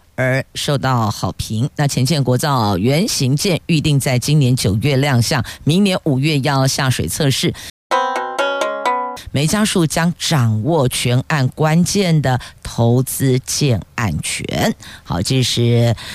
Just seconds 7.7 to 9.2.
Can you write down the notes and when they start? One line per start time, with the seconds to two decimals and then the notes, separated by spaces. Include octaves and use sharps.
7.91 B3 C4
8.16 B2
8.39 B2 C#4
8.61 G#3
8.85 B3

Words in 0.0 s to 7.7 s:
而受到好评。那前舰国造原型舰预定在今年九月亮相，明年五月要下水测试。